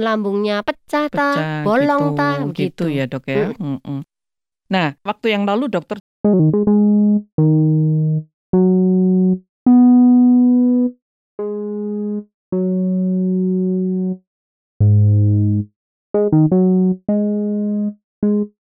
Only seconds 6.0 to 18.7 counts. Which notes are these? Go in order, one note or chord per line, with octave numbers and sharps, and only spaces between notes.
G#3
F#3
D#3
G#3
G#3
D#3
F#3
B3
G#3
F#3
G#2
G#3
D#3
F#3
G#3
G#3